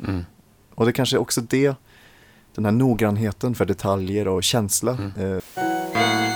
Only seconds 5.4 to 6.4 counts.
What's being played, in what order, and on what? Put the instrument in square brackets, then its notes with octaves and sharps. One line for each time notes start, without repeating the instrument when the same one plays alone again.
[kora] E3 F#3 [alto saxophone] F#5
[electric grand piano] A2 [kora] A#3 B4 [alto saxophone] F5 [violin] F#5 C7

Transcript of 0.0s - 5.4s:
Mm. Och det kanske är också det, den här noggrannheten för detaljer och känsla Mm.